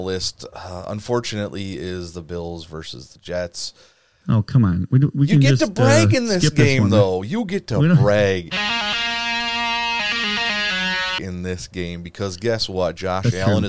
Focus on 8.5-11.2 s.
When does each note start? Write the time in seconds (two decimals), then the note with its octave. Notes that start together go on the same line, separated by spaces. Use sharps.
8.51 F#3
8.56 G#3
8.69 A#3
8.81 G#3
8.93 A#3
10.00 G#3
10.12 A#3
10.24 G#3
10.37 A#3
10.50 G#3
10.71 F#3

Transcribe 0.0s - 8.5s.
list, uh, unfortunately, is the Bills versus the Jets. Oh, come on. We, we You can get just, to brag uh, in this game, one. though. You get to brag